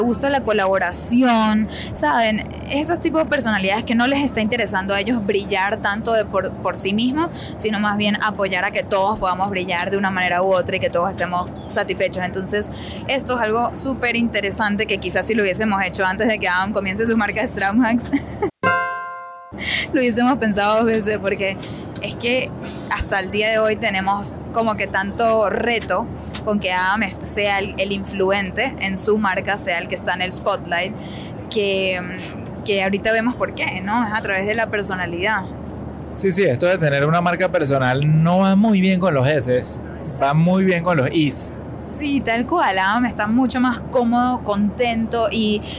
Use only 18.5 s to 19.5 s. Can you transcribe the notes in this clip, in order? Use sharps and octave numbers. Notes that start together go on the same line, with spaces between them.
C5 F5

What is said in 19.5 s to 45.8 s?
lo hubiésemos pensado dos veces porque es que hasta el día de hoy tenemos como que tanto reto con que Adam sea el, el influente en su marca, sea el que está en el spotlight, que, que ahorita vemos por qué, ¿no? Es a través de la personalidad. Sí, sí, esto de tener una marca personal no va muy bien con los S, va muy bien con los Is. Sí, tal cual. Adam está mucho más cómodo, contento y